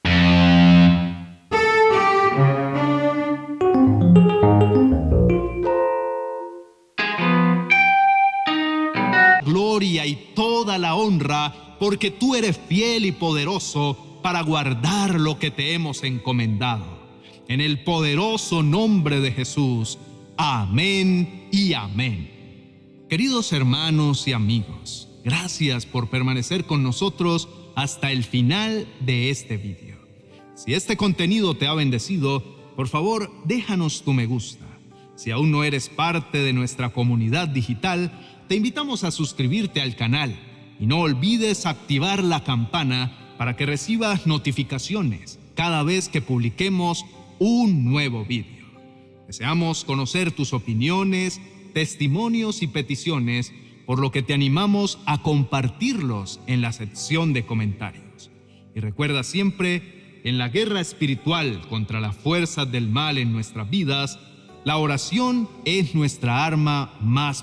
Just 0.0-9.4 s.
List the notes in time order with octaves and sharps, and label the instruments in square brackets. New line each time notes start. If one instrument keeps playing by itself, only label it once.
[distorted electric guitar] F2
[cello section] A4
G4
C#3
D4
[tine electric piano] F#4
C4
G#2
F3
G#4
G#4
G#2
G#4
C4
D#2
A#1
F4
[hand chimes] F4 A4 C5 A#5
[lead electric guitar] G#3 G#4
F3 B3
G5
D#4
B1 G3
F#4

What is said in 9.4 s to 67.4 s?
gloria y toda la honra porque tú eres fiel y poderoso para guardar lo que te hemos encomendado. En el poderoso nombre de Jesús. Amén y amén. Queridos hermanos y amigos, gracias por permanecer con nosotros hasta el final de este vídeo. Si este contenido te ha bendecido, por favor déjanos tu me gusta. Si aún no eres parte de nuestra comunidad digital, te invitamos a suscribirte al canal y no olvides activar la campana para que recibas notificaciones cada vez que publiquemos un nuevo vídeo. Deseamos conocer tus opiniones, testimonios y peticiones, por lo que te animamos a compartirlos en la sección de comentarios. Y recuerda siempre, en la guerra espiritual contra las fuerzas del mal en nuestras vidas, la oración es nuestra arma más